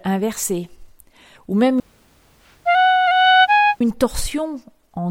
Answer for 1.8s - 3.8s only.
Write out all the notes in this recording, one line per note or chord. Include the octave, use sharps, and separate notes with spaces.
F5
F#5
F5
F#5
G#5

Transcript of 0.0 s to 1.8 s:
inversé, ou même